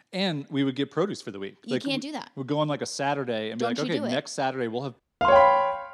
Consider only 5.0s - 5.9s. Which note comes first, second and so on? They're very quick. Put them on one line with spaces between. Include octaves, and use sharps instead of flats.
F5 C6 C#5 G5 B5